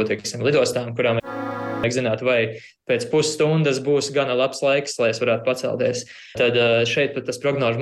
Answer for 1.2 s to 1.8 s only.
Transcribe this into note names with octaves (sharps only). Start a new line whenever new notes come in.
A2 F3 B3 C#4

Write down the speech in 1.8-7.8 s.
vajag zināt, vai pēc pusstundas būs gana labs laiks, lai es varētu pacelties, tad uh, šeit pat tas prognožu